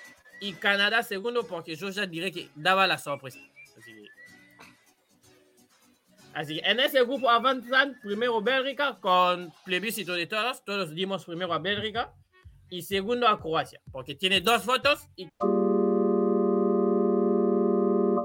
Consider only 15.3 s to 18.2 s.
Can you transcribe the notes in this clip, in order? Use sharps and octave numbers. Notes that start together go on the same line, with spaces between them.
G3 A#3 F4 G4 G#4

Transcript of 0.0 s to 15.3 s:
y Canadá segundo porque yo ya diré que daba la sorpresa. Así que, así que en ese grupo avanzan primero Bélgica con plebiscito de todos. Todos dimos primero a Bélgica y segundo a Croacia, porque tiene dos votos y